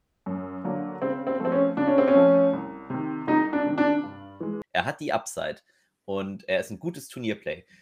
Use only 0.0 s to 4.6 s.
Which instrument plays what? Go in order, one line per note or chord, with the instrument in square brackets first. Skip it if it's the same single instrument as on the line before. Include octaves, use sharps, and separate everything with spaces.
[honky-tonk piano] F#2
D3 F#3 A#3 D4
[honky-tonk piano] C#3 [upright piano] C4
[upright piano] C4
[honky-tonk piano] F3 A3 [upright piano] C4
[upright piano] C#4
[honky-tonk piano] C#3 [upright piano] D4
[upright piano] C#4
C4
C#4
[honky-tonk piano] F3 A3
C2
C3 D#3
[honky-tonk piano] C2 [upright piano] D#4
[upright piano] D4
[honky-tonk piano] C3 D#3
[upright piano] D4
[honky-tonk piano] G2
E3 G#3